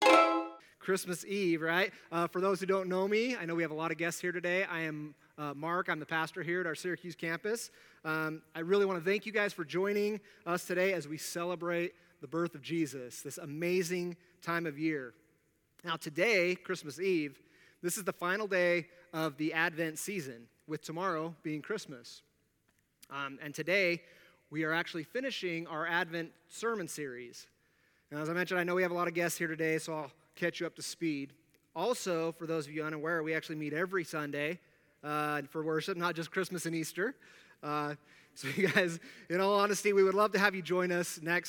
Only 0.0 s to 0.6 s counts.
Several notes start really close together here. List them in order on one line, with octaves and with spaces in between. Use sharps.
G#4 C5 E4 E5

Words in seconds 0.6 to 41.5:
Christmas Eve, right? Uh, for those who don't know me, I know we have a lot of guests here today. I am uh, Mark. I'm the pastor here at our Syracuse campus. Um, I really want to thank you guys for joining us today as we celebrate the birth of Jesus, this amazing time of year. Now, today, Christmas Eve, this is the final day of the Advent season, with tomorrow being Christmas. Um, and today, we are actually finishing our Advent sermon series. And as I mentioned, I know we have a lot of guests here today, so I'll catch you up to speed. Also, for those of you unaware, we actually meet every Sunday uh, for worship, not just Christmas and Easter. Uh, so, you guys, in all honesty, we would love to have you join us next